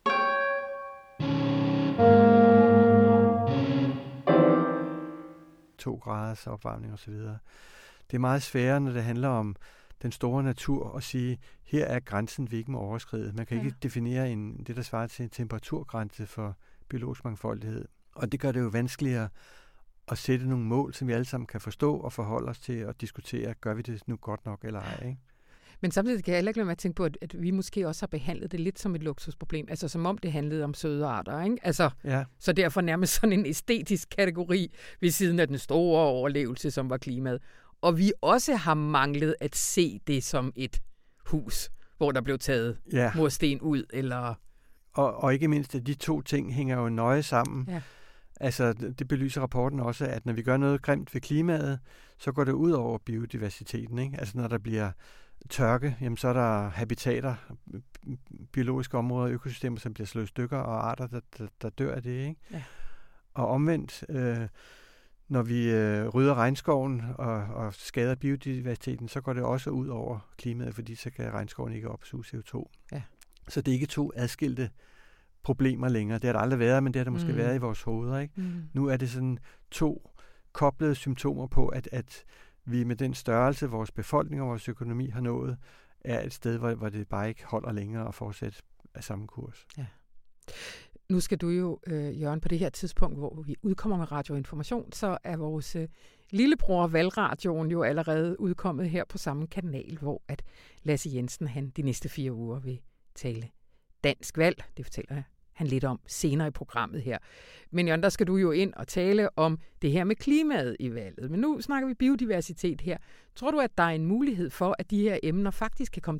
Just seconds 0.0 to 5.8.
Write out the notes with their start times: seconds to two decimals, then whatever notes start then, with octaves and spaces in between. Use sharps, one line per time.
0.06 C#5 G5
1.20 D#3 C#4
1.99 G#2 A#3
3.47 C3 C#4
4.27 D#3 E3 C4 C5 D5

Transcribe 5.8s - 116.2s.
To graders opvarmning osv. Det er meget sværere, når det handler om den store natur og sige, her er grænsen, vi ikke må overskride. Man kan Ja. ikke definere en, det, der svarer til en temperaturgrænse for biologisk mangfoldighed. Og det gør det jo vanskeligere at sætte nogle mål, som vi alle sammen kan forstå og forholde os til og diskutere, gør vi det nu godt nok eller ej. Ikke? Men samtidig kan jeg heller ikke lade at tænke på, at, at vi måske også har behandlet det lidt som et luksusproblem. Altså som om det handlede om søde arter. Ikke? Altså, Ja, så derfor nærmest sådan en æstetisk kategori ved siden af den store overlevelse, som var klimaet. Og vi også har manglet at se det som et hus, hvor der blev taget ja. mursten ud, eller... Og, og ikke mindst, at de to ting hænger jo nøje sammen. Ja. Altså, det belyser rapporten også, at når vi gør noget grimt ved klimaet, så går det ud over biodiversiteten. Ikke? Altså, når der bliver tørke, jamen, så er der habitater, biologiske områder, økosystemer, som bliver slået stykker, og arter, der, der, der dør af det. Ikke? Ja. Og omvendt, øh, når vi øh, rydder regnskoven og, og skader biodiversiteten, så går det også ud over klimaet, fordi så kan regnskoven ikke opsuge CO2. Ja. Så det er ikke to adskilte problemer længere. Det har der aldrig været, men det har der måske Mm. været i vores hoveder. Ikke? Mm. Nu er det sådan to koblede symptomer på, at, at vi med den størrelse, vores befolkning og vores økonomi har nået, er et sted, hvor, hvor det bare ikke holder længere at fortsætte af samme kurs. Nu skal du jo, øh, Jørgen, på det her tidspunkt, hvor vi udkommer med radioinformation, så er vores øh, lillebror Valradioen jo allerede udkommet her på samme kanal, hvor at Lasse Jensen han de næste fire uger vil tale dansk valg. Det fortæller han lidt om senere i programmet her. Men Jørgen, der skal du jo ind og tale om det her med klimaet i valget. Men nu snakker vi biodiversitet her. Tror du, at der er en mulighed for, at de her emner faktisk kan komme